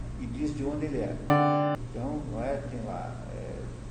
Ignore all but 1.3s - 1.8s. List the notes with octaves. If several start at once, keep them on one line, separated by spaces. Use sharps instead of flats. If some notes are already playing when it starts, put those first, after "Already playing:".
Already playing: D3 D5 F#5 G5